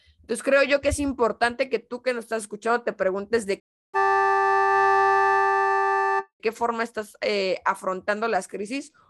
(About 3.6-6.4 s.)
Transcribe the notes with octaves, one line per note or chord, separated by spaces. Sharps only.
G4 A5